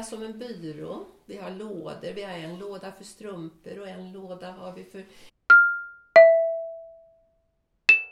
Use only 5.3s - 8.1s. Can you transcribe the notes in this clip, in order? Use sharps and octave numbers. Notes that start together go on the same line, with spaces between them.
F6
E5
E7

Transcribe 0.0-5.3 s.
som en byrå. Vi har lådor. Vi har en låda för strumpor och en låda har vi för